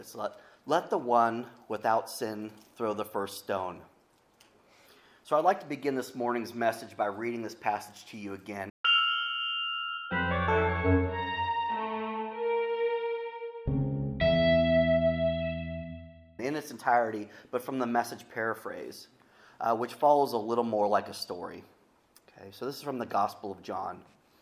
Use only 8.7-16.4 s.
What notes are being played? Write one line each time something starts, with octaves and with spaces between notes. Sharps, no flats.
E6 F6 F7 G7
F2 F#3 B4 C5 G5
C#5 D5
E3 C#4 E4 A4
C#5
F#2
A#5
A3
A#4
C#2 C#3 C4
E2 E5